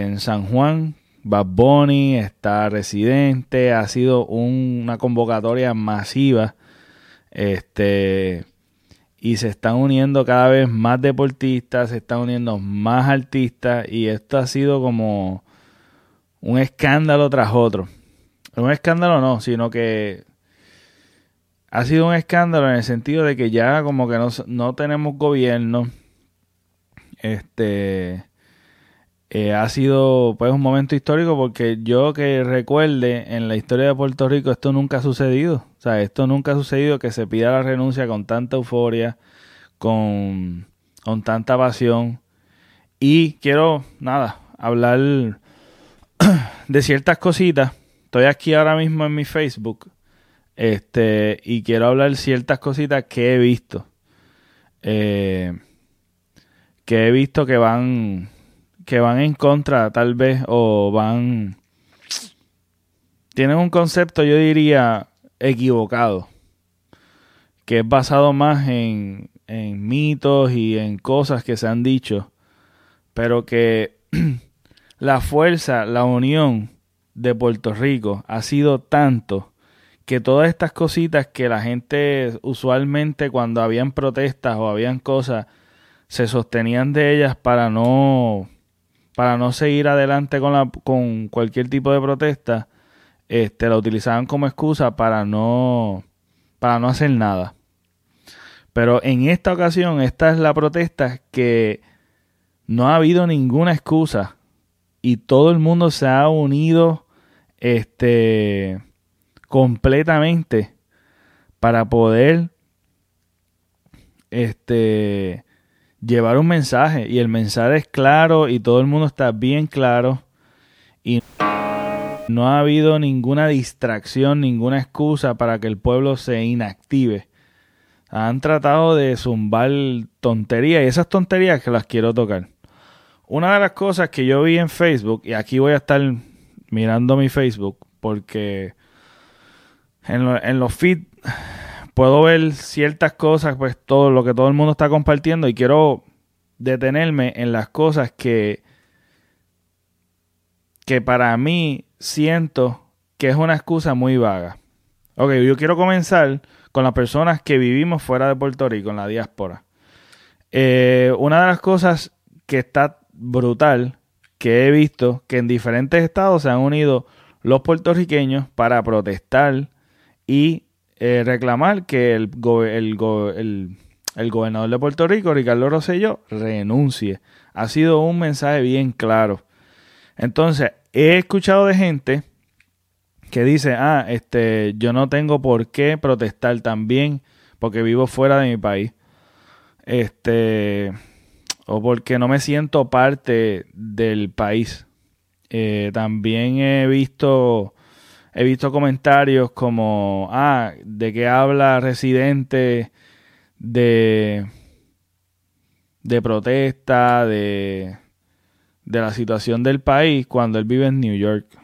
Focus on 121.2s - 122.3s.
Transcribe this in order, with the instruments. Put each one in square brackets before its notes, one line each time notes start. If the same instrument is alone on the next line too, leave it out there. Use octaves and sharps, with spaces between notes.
[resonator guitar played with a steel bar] G#2 [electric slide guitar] D3 C#4 F4 [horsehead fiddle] D#5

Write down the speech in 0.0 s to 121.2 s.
en San Juan Bad Bunny, está Residente, ha sido una convocatoria masiva. Este y se están uniendo cada vez más deportistas, se están uniendo más artistas y esto ha sido como un escándalo tras otro. Un escándalo no, sino que ha sido un escándalo en el sentido de que ya como que no, no tenemos gobierno. Este eh, ha sido pues un momento histórico porque yo que recuerde en la historia de Puerto Rico esto nunca ha sucedido. O sea, esto nunca ha sucedido que se pida la renuncia con tanta euforia, con, con tanta pasión. Y quiero, nada, hablar de ciertas cositas. Estoy aquí ahora mismo en mi Facebook. Este, y quiero hablar ciertas cositas que he visto. Eh, que he visto que van que van en contra tal vez o van... Tienen un concepto yo diría equivocado, que es basado más en, en mitos y en cosas que se han dicho, pero que la fuerza, la unión de Puerto Rico ha sido tanto que todas estas cositas que la gente usualmente cuando habían protestas o habían cosas se sostenían de ellas para no para no seguir adelante con, la, con cualquier tipo de protesta, este, la utilizaban como excusa para no, para no hacer nada. Pero en esta ocasión, esta es la protesta que no ha habido ninguna excusa y todo el mundo se ha unido este completamente para poder este llevar un mensaje y el mensaje es claro y todo el mundo está bien claro y